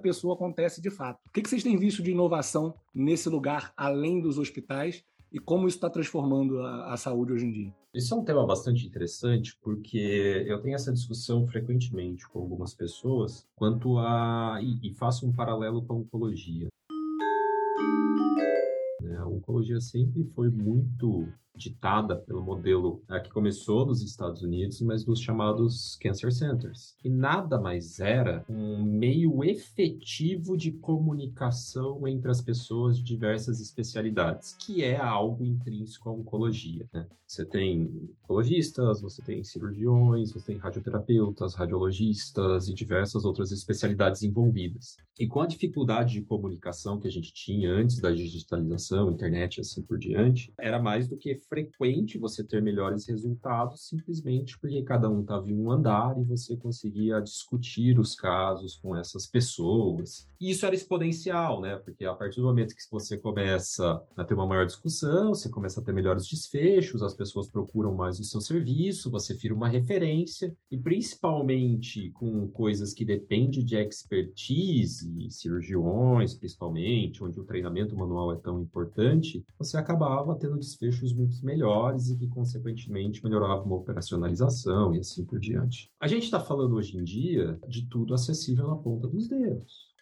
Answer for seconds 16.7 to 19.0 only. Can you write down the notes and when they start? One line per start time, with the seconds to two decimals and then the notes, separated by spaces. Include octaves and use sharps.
16.90 D#4
17.20 G4 G#4 A5
17.76 A3 D4 D#4 G4
18.16 D4 D#4 F#5
18.37 G4 G#4 B4 C#5 E5
18.55 C5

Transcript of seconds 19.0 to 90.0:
Né? A oncologia sempre foi muito ditada pelo modelo é, que começou nos Estados Unidos, mas dos chamados Cancer Centers, que nada mais era um meio efetivo de comunicação entre as pessoas de diversas especialidades, que é algo intrínseco à oncologia. Né? Você tem oncologistas, você tem cirurgiões, você tem radioterapeutas, radiologistas e diversas outras especialidades envolvidas. E com a dificuldade de comunicação que a gente tinha antes da digitalização, internet e assim por diante, era mais do que frequente você ter melhores resultados simplesmente porque cada um estava em um andar e você conseguia discutir os casos com essas pessoas. E isso era exponencial, né? Porque a partir do momento que você começa a ter uma maior discussão, você começa a ter melhores desfechos, as pessoas procuram mais o seu serviço, você vira uma referência, e principalmente com coisas que dependem de expertise, cirurgiões principalmente, onde o treinamento manual é tão importante, você acabava tendo desfechos muito melhores e que, consequentemente, melhoravam uma operacionalização e assim por diante. A gente está falando hoje em dia de tudo acessível na ponta dos dedos.